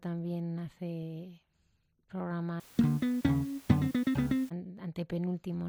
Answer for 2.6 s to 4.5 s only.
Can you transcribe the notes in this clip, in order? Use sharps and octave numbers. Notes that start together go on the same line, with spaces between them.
D2 D3 A#3
B3
D#2 C#3 C#4
F#2 D3 B3
C4
B3
C4
C#2 C#3 B3
C4